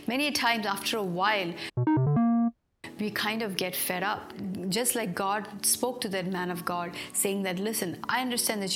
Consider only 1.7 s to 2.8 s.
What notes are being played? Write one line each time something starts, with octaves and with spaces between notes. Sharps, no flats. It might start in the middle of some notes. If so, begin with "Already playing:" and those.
B2
D#4
C3
D3
A#3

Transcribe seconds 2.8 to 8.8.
we kind of get fed up. Just like God spoke to that man of God, saying that, listen, I understand that